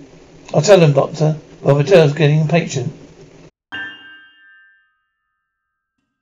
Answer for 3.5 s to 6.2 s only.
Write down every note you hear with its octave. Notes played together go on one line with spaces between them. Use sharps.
G6 A6 F7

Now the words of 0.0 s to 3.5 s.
I'll tell him, Doctor. Well, Bertel's getting impatient.